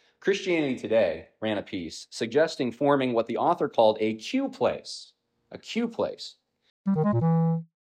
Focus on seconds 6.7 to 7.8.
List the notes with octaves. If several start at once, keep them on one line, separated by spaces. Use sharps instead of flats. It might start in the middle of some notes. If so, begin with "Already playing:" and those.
G3
D#3
G#3
A#2
E3